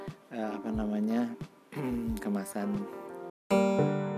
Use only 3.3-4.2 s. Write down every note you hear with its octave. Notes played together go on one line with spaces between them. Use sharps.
G3 A#3
D3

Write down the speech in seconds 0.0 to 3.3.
uh, apa namanya kemasan